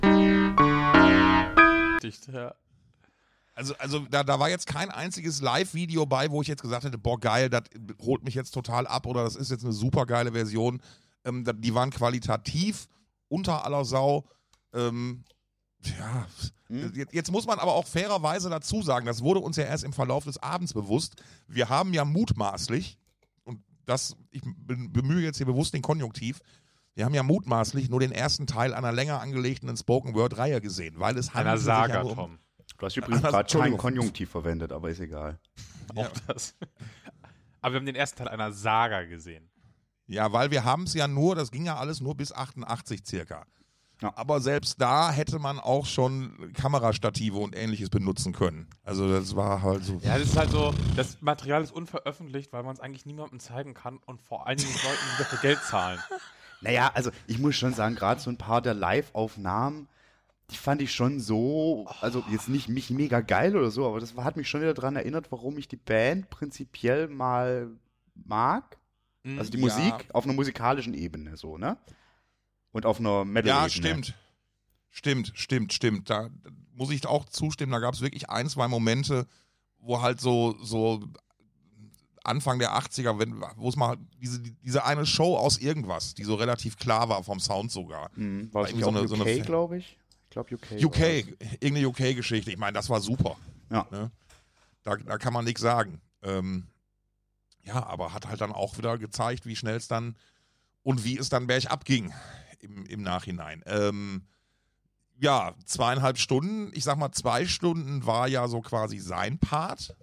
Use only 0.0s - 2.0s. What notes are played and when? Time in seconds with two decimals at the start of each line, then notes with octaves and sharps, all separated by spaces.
0.03 G3 D#4
0.58 D3 C#6
0.94 F#2 D#4 F6
1.57 E4 D#6 G6 G#6 D7